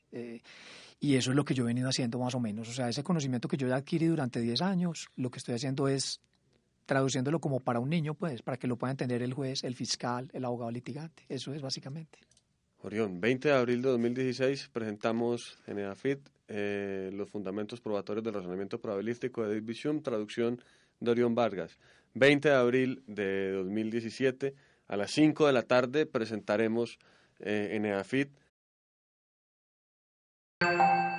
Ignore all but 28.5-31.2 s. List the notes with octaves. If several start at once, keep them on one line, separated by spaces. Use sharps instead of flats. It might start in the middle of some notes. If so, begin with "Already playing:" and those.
F3 G6 E7
G5